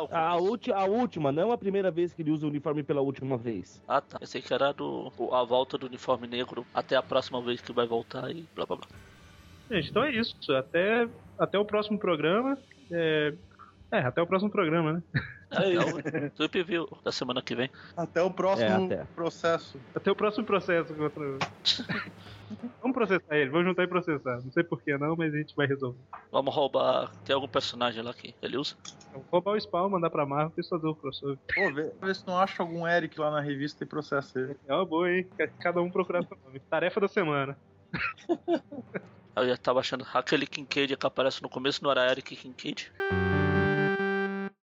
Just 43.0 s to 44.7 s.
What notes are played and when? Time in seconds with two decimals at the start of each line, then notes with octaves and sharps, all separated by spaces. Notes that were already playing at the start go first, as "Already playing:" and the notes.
Already playing: G4
43.11 F#2
43.32 D3
43.55 G3
43.78 G3
43.99 G3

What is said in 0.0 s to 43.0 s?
o- A, ulti, a última, não a primeira vez que ele usa o uniforme pela última vez. Ah, tá. Pensei que era do, a volta do uniforme negro até a próxima vez que vai voltar e blá blá blá. Gente, então é isso. Até, até o próximo programa. É, é, até o próximo programa, né? É, é o Trip View da semana que vem. Até o próximo É, até. processo. Até o próximo processo contra. Vamos processar ele, vamos juntar e processar. Não sei por que não, mas a gente vai resolver. Vamos roubar. Tem algum personagem lá que ele usa? Então, roubar o spawn, mandar pra Marvel e fazer o crossover. Pô, vê, vê se não acha algum Eric lá na revista e processa ele. É uma boa, hein? Cada um procurar seu nome. Tarefa da semana. Eu já tava achando aquele Kincaid que aparece no começo não era Eric Kincaid.